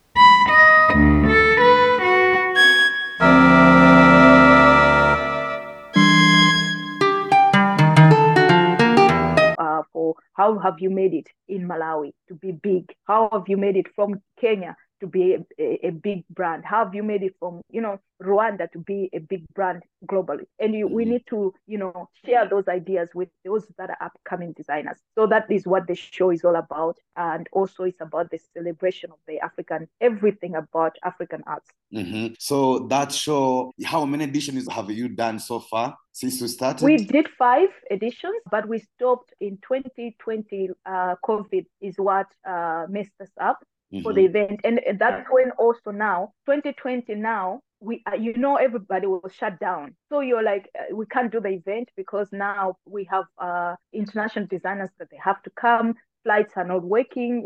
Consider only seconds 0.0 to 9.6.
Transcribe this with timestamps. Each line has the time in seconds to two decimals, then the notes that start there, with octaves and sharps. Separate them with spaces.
0.17 B5
0.49 D#5
0.94 D2
1.27 A4
1.61 B4
2.02 F#4
2.56 G#6
3.21 D2 F3 C4 A#4 D5 E5
5.96 E3 G3 D4 C6 G#6
7.01 G4
7.32 G5
7.53 G3
7.78 D#3
7.96 D#3
8.11 A4
8.36 F#4
8.49 F3
8.79 A#3
8.97 G4
9.09 E2
9.37 D#5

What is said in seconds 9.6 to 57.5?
uh, for how have you made it in malawi to be big? How have you made it from kenya to be a, a, a, big brand? How have you made it from, you know, Rwanda to be a big brand globally? And you, we mm-hmm. need to, you know, share those ideas with those that are upcoming designers. So that is what the show is all about. And also it's about the celebration of the African, everything about African arts. Mm-hmm. So that show, how many editions have you done so far? since we started? We did five editions, but we stopped in 2020. Uh, COVID is what uh, messed us up mm-hmm. for the event. And that's when also now, 2020 now, we uh, you know everybody was shut down so you're like uh, we can't do the event because now we have uh international designers that they have to come flights are not working